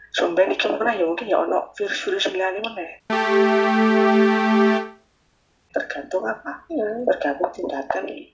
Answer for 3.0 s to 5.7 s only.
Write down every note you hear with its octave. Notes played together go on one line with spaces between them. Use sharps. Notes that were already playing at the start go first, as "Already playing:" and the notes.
A3 G4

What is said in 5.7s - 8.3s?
tergantung apa Hmm. tergantung tindakan